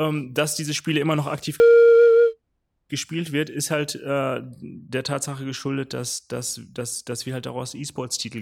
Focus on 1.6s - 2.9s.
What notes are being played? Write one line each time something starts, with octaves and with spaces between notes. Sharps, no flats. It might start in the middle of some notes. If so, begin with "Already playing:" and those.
Already playing: A#4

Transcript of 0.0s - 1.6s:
ähm, dass diese Spiele immer noch aktiv